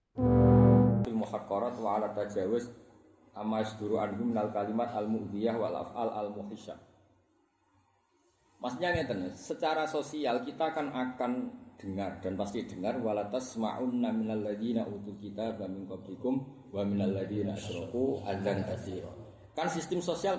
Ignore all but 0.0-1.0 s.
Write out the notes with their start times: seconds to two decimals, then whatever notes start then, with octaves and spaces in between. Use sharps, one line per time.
0.19 D2 A#2 G3 B3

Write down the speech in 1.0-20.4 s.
fil muhaqqarat wa ala tajawuz amma yasduru anhum minal kalimat al mu'diyah wal af'al al muhisyah. Maksudnya ngeten, secara sosial kita kan akan dengar dan pasti dengar walatas ma'unna minal ladina utul kita wa min qablikum wa minal ladina asyraku adzan katsira. Kan sistem sosial